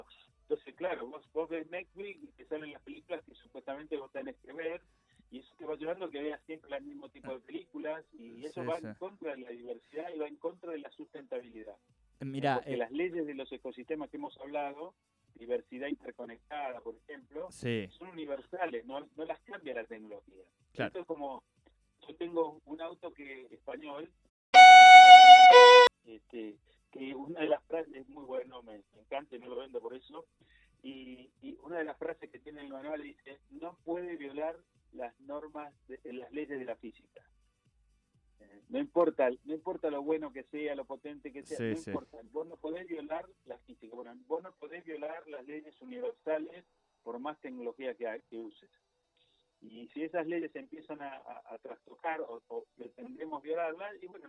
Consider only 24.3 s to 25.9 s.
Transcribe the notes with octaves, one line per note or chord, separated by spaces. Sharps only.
F#5
B4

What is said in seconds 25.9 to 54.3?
este, que una de las frases es muy bueno, me, me encanta y no lo vendo por eso, y, y una de las frases que tiene el manual dice, no puede violar las normas, de, las leyes de la física. Eh, No importa, no importa lo bueno que sea, lo potente que sea, Sí, no sí. importa. Vos no podés violar la física. Bueno, vos no podés violar las leyes universales por más tecnología que uses. Y si esas leyes empiezan a, a- a trastocar o, o pretendemos violarlas, y bueno,